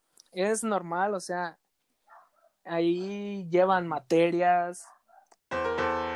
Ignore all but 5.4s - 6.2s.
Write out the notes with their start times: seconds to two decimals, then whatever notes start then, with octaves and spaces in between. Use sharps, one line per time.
5.51 E2 C5
5.64 A#4
5.78 E2 A4 C5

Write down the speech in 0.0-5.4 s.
es normal, o sea, ahí llevan materias,